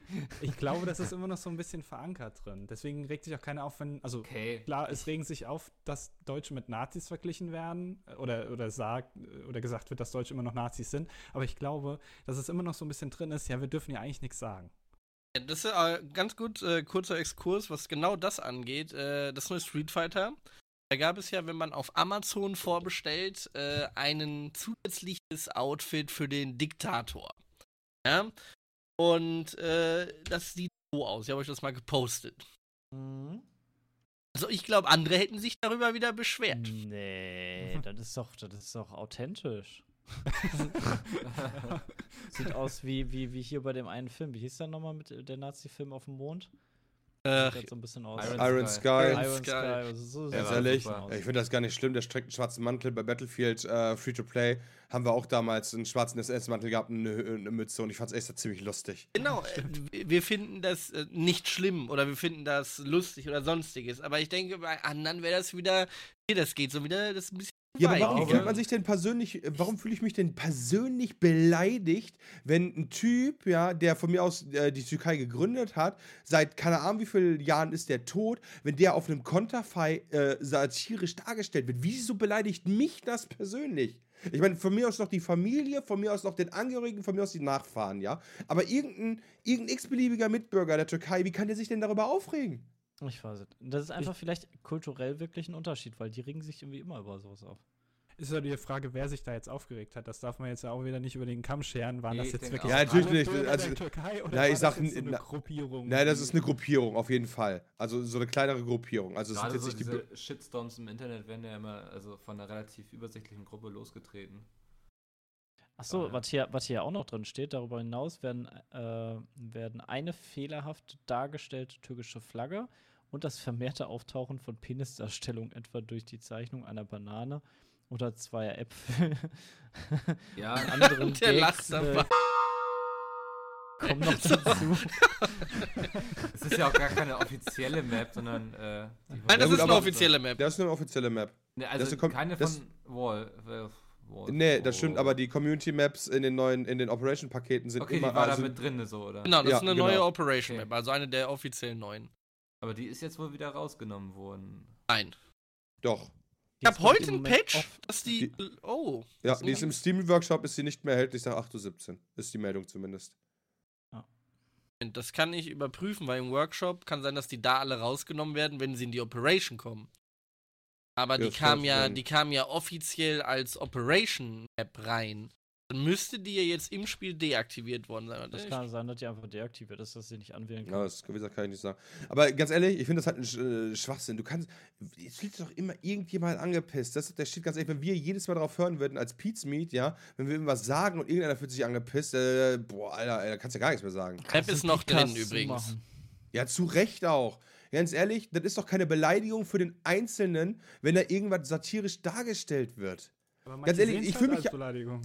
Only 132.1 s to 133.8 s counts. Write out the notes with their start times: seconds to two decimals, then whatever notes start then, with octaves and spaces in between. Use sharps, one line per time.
132.11 B4 A#5 C6 D6 D#6 F6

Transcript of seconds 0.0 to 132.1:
ich glaube, das ist immer noch so ein bisschen verankert drin. Deswegen regt sich auch keiner auf, wenn, also Okay. klar, es regen sich auf, dass Deutsche mit Nazis verglichen werden äh, oder, oder sagt oder gesagt wird, dass Deutsche immer noch Nazis sind. Aber ich glaube, dass es immer noch so ein bisschen drin ist, ja, wir dürfen ja eigentlich nichts sagen. Das ist äh, ganz gut, äh, kurzer Exkurs, was genau das angeht. Äh, das neue Street Fighter. Da gab es ja, wenn man auf Amazon vorbestellt, äh, ein zusätzliches Outfit für den Diktator. Ja. Und äh, das sieht so aus. Ich habe euch das mal gepostet. Mhm. Also ich glaube, andere hätten sich darüber wieder beschwert. Nee, das ist doch, das ist doch authentisch. Sieht aus wie, wie, wie hier bei dem einen Film. Wie hieß der nochmal mit äh, der Nazi-Film auf dem Mond? Äh, Sieht so ein bisschen aus. Iron Iron Sky. Sky. Iron Sky. Sky. Also so Ganz war ehrlich, ich finde das gar nicht schlimm. Der trägt einen schwarzen Mantel. Bei Battlefield äh, Free-to-Play haben wir auch damals einen schwarzen SS-Mantel gehabt und eine, eine Mütze und ich fand es echt ziemlich lustig. Genau, äh, wir finden das äh, nicht schlimm oder wir finden das lustig oder sonstiges. Aber ich denke, bei anderen wäre das wieder, nee, das geht so wieder, das ist ein bisschen Ja, aber warum fühlt man sich denn persönlich, warum fühle ich mich denn persönlich beleidigt, wenn ein Typ, ja, der von mir aus äh, die Türkei gegründet hat, seit keine Ahnung wie vielen Jahren ist der tot, wenn der auf einem Konterfei äh, satirisch dargestellt wird, wieso beleidigt mich das persönlich? Ich meine, von mir aus noch die Familie, von mir aus noch den Angehörigen, von mir aus die Nachfahren, ja. Aber irgendein, irgendein x-beliebiger Mitbürger der Türkei, wie kann der sich denn darüber aufregen? Ich weiß es. Das ist einfach vielleicht kulturell wirklich ein Unterschied, weil die regen sich irgendwie immer über sowas auf. Ist ja die Frage, wer sich da jetzt aufgeregt hat. Das darf man jetzt ja auch wieder nicht über den Kamm scheren. Waren Nee, das ich jetzt wirklich. Ja, natürlich nicht. Also- der Türkei oder Ja, ich war sag, das jetzt so eine na- Gruppierung? Nein, das ist eine Gruppierung, auf jeden Fall. Also so eine kleinere Gruppierung. Also es sind Gerade jetzt so nicht die. diese Shitstorms im Internet werden ja immer also von einer relativ übersichtlichen Gruppe losgetreten. Achso, Ah, was hier, was hier auch noch drin steht, darüber hinaus werden, äh, werden eine fehlerhaft dargestellte türkische Flagge und das vermehrte Auftauchen von Penisdarstellungen, etwa durch die Zeichnung einer Banane oder zweier Äpfel. Ja, Anderen Der Gags, lacht äh, dabei.